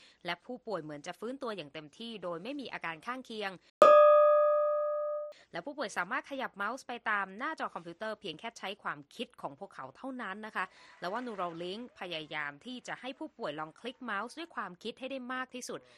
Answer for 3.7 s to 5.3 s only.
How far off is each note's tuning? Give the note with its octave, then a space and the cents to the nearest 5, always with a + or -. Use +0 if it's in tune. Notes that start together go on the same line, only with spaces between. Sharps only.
D5 +25 D#6 +0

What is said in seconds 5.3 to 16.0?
และผู้ป่วยสามารถขยับเมาส์ไปตามหน้าจอคอมพิวเตอร์เพียงแค่ใช้ความคิดของพวกเขาเท่านั้นนะคะแล้วว่าพยายามที่จะให้ผู้ป่วยลองคลิกเมาส์ด้วยความคิดให้ได้มากที่สุด